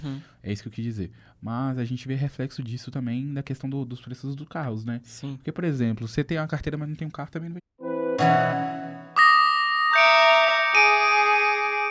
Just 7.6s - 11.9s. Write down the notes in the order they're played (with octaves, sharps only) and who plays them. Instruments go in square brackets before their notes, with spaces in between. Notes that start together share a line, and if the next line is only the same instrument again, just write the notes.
[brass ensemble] E3 C4 B4
[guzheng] B2 E3 F#3 [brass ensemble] C#4 F#5
[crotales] D6 D#6 A#6
[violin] E5 A#5 [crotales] G6 C#7 D7
[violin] G#4 [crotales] D7 D#7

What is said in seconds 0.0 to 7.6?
Uhum. É isso que eu quis dizer. Mas a gente vê reflexo disso também na questão do- dos preços dos carros, né? Sim. Porque, por exemplo, você tem uma carteira, mas não tem um carro, também não vai